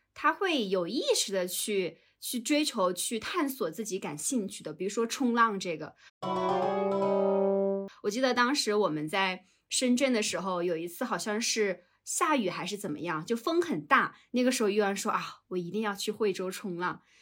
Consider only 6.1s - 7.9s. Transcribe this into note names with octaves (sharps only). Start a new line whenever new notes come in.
F#3 E4 F#4
E4 F#4
F4 G4
G3 F#4 G#4
E4
C#4 D#4